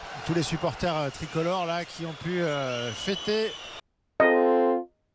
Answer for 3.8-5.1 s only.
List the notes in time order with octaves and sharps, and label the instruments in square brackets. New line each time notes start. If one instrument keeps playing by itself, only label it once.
[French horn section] C4 F4 A4 [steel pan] D#5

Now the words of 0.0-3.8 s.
tous les supporters euh, tricolores là qui ont pu euh, fêter